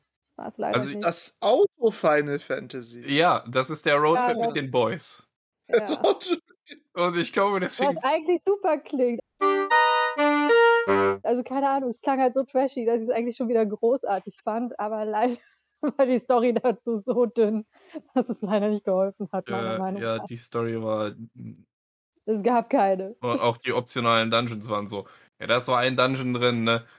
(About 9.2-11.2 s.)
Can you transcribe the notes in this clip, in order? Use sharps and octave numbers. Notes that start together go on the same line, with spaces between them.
D4 G4
B4 D#5 A#5
D4
A#4
G2